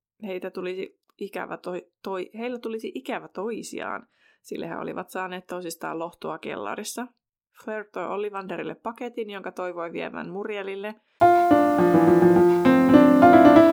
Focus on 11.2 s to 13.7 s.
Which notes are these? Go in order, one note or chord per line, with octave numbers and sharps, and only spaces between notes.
F4
D4
F3
E3
F3
F3
F3
C4
C4
D4
F4
E4
D4
E4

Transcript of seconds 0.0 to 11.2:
Heitä tulisi ikävä toi, toi, heillä tulisi ikävä toisiaan, sillä he olivat saaneet toisistaan lohtua kellarissa. Flair toi Ollivanderille paketin, jonka toivoi viemään Murielille.